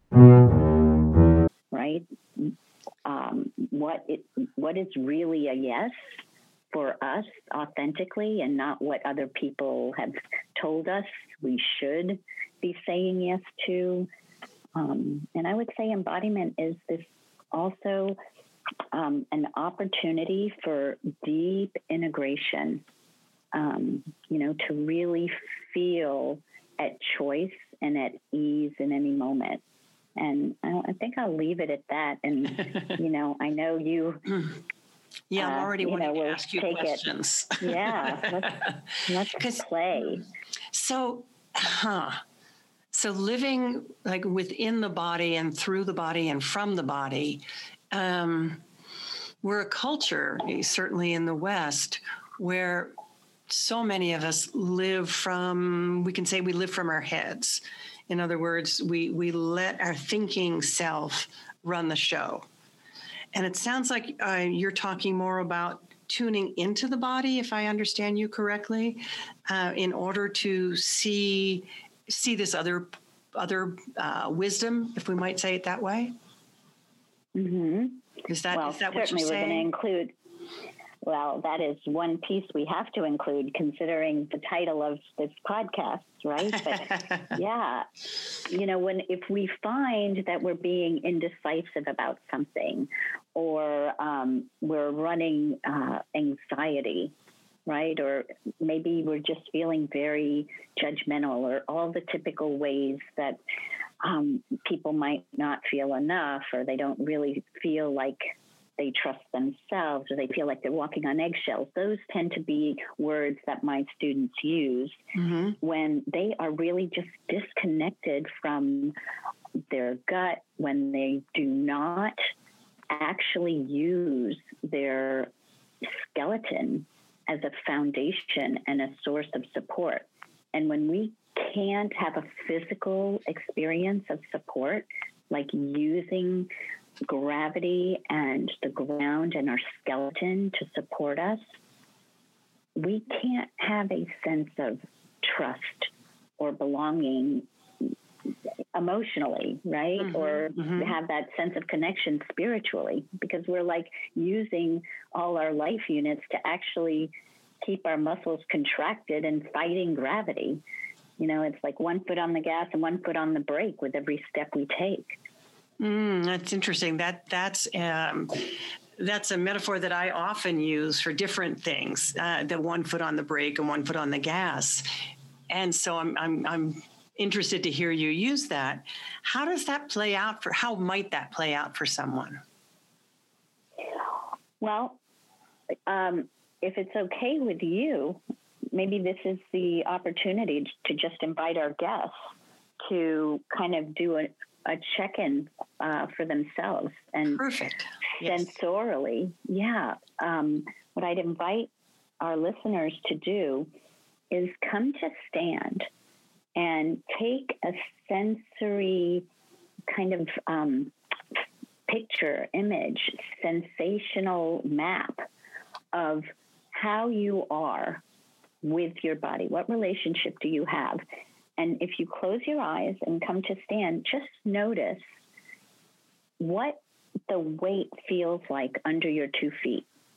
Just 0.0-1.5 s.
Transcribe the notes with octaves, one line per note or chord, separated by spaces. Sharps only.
B2
D#2
E2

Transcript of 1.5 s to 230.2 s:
right? Um, what it, what is really a yes for us authentically and not what other people have told us we should be saying yes to. Um, and I would say embodiment is this also um, an opportunity for deep integration, um, you know, to really feel at choice and at ease in any moment And I, I think I'll leave it at that. And, you know, I know you. Yeah, I'm uh, already you wanting know, to we'll ask you take it. questions. Yeah, let's, let's play. So, huh. So living like within the body and through the body and from the body, um, we're a culture, certainly in the West, where so many of us live from. We can say we live from our heads. In other words, we we let our thinking self run the show. And it sounds like uh, you're talking more about tuning into the body, if I understand you correctly, uh, in order to see see this other other uh, wisdom, if we might say it that way. Mm-hmm. Is that well, is that what you're we're going to saying? include. Well, that is one piece we have to include, considering the title of this podcast, right? But yeah, you know, when if we find that we're being indecisive about something, or um, we're running uh, anxiety, right? Or maybe we're just feeling very judgmental, or all the typical ways that um, people might not feel enough, or they don't really feel like they trust themselves, or they feel like they're walking on eggshells. Those tend to be words that my students use Mhm. when they are really just disconnected from their gut, when they do not actually use their skeleton as a foundation and a source of support. And when we can't have a physical experience of support, like using gravity and the ground and our skeleton to support us, we can't have a sense of trust or belonging emotionally, right? Mhm, Or mhm. have that sense of connection spiritually because we're like using all our life units to actually keep our muscles contracted and fighting gravity. You know, it's like one foot on the gas and one foot on the brake with every step we take. Mm, that's interesting. That that's um, that's a metaphor that I often use for different things. Uh, the one foot on the brake and one foot on the gas, and so I'm I'm I'm interested to hear you use that. How does that play out for? How might that play out for someone? Well, um, if it's okay with you, maybe this is the opportunity to just invite our guests to kind of do a, a check in uh, for themselves and Perfect. Yes. Yeah. Um, what I'd invite our listeners to do is come to stand and take a sensory kind of um, picture, image, sensational map of how you are with your body. What relationship do you have? And if you close your eyes and come to stand, just notice what the weight feels like under your two feet.